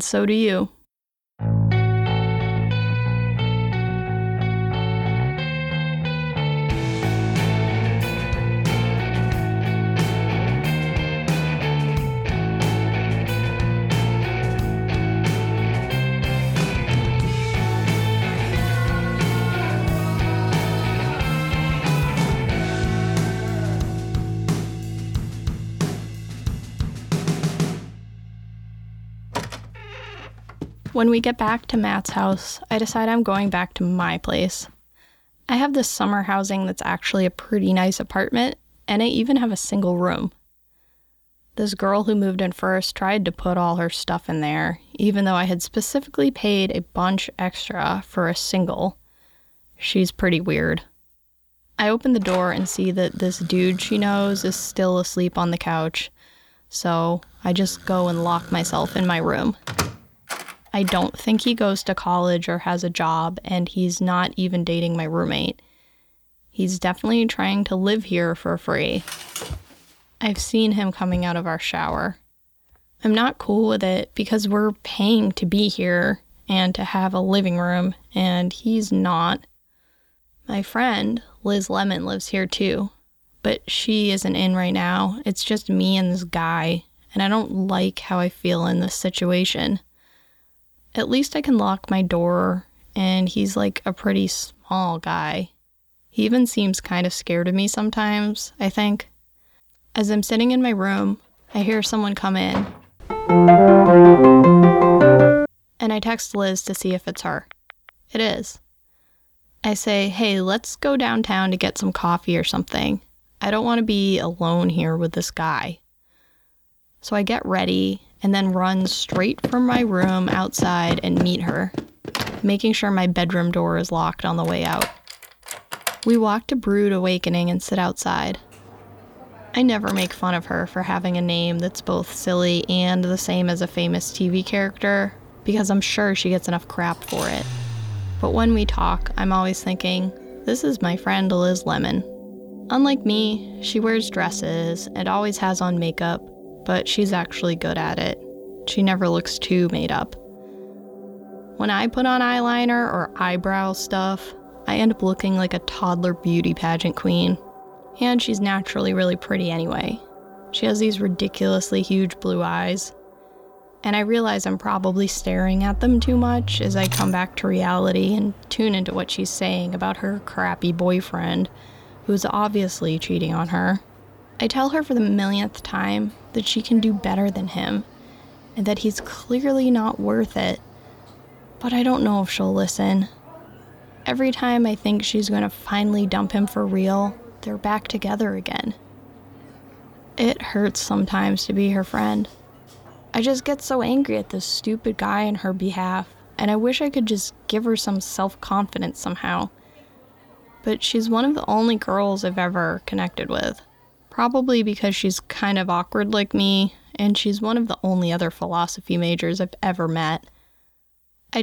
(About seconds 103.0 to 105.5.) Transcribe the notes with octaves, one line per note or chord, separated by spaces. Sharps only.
A4
F3 A4
F5
G3
F4
F3 C5
G4
C3
C5
F3 C5
G4
F3
C5
C3 D4
D4